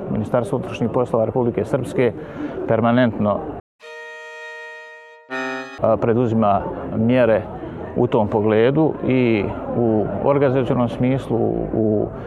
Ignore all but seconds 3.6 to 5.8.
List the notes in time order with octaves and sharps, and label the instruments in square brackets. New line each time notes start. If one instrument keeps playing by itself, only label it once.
[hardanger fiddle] A#4 D#5
[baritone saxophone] C3 [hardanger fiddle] C#4 D#6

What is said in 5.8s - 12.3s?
preduzima mjere u tom pogledu i u organizacijalnom smislu, u